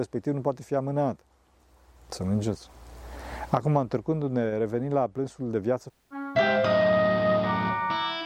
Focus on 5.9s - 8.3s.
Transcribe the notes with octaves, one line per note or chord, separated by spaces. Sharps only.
C#4
C2 G#2 G4 C5 E5 F5
F#2 A2 D#5 D#6
F#5 A#5 D6
E4